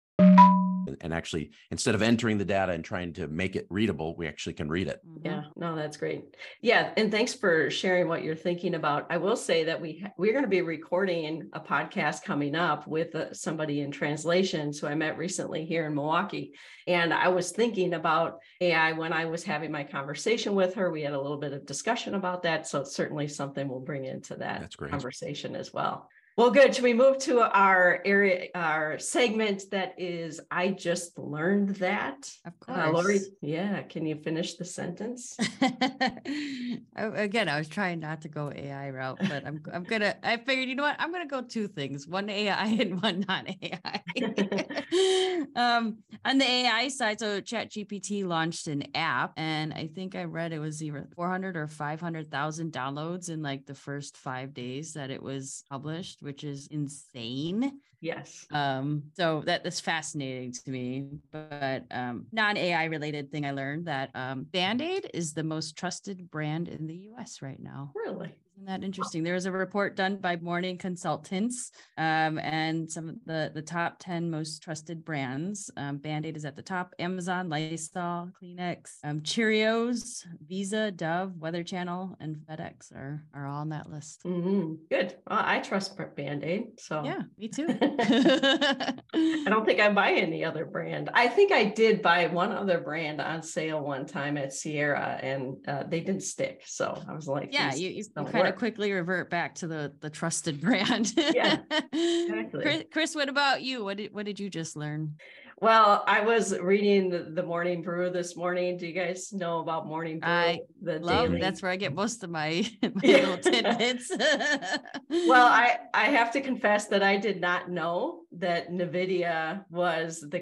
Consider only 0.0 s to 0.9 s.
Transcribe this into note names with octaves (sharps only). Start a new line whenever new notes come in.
F#3
B5